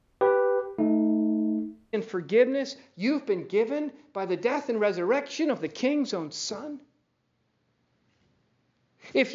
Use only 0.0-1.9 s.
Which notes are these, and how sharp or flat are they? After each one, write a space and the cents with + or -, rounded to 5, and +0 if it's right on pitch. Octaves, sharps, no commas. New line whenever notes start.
G4 +0 B4 +0
A3 +0 D#4 +20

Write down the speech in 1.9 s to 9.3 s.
and forgiveness you've been given by the death and resurrection of the King's own Son? If